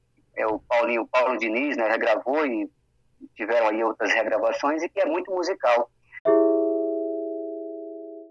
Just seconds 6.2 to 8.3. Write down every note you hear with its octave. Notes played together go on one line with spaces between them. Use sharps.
E4 G4 G#4 C#5 E5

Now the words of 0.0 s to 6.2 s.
é o Paulinho, Paulo Diniz, né? Regravou e tiveram aí outras regravações e que é muito musical.